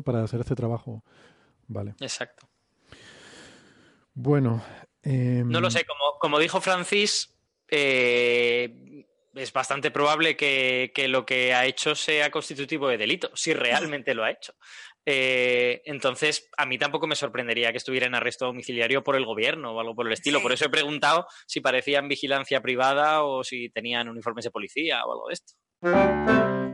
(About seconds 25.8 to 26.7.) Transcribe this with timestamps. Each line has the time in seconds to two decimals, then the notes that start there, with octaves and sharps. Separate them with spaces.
25.84 F3
25.94 D2 G3
26.27 C3 G3 A3 C4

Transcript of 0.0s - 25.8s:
Para hacer este trabajo, vale. Exacto. Bueno. Em, no lo sé, como, como dijo Francis, eh, es bastante probable que, que, lo que ha hecho sea constitutivo de delito, si realmente lo ha hecho. Eh, entonces, a mí tampoco me sorprendería que estuviera en arresto domiciliario por el gobierno o algo por el estilo. Por eso he preguntado si parecían vigilancia privada o si tenían uniformes de policía o algo de esto.